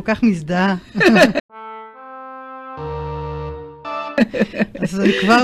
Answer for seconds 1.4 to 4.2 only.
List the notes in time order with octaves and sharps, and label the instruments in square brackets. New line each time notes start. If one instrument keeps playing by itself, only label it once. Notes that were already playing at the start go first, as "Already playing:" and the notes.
[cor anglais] A3
C4
[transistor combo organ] D2 [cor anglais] A#4
[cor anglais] G#3 [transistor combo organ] D4 E5 A5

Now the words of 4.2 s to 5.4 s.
אז אני כבר